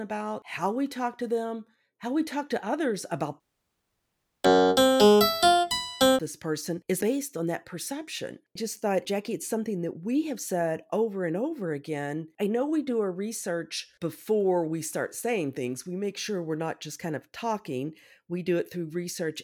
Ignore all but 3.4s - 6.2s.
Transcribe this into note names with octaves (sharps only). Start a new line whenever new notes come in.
F#2
C4
G#3
E5
F4
B5
C4